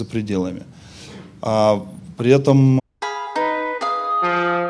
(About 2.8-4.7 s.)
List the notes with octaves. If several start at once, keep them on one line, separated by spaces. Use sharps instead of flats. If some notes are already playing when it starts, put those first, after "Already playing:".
G#4 F5 B5
D#4 B4
G#4 F5 D#6
F3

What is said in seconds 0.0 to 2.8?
пределами. А при этом